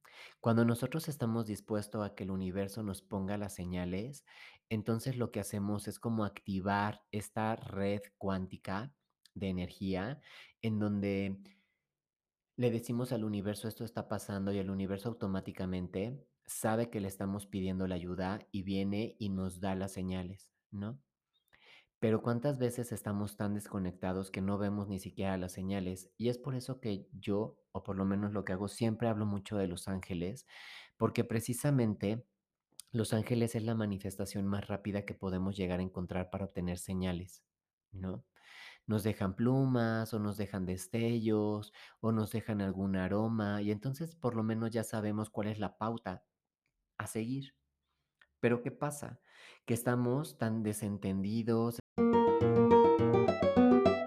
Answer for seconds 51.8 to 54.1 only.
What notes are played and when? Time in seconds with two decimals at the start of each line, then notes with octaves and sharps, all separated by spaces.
51.98 A#3
52.13 A#4
52.27 E4
52.41 A#2
52.56 A#3
52.71 A#4
52.84 E4
52.99 A#2
53.13 G4
53.28 E5
53.42 C#5
53.56 B3
53.71 G4
53.85 E5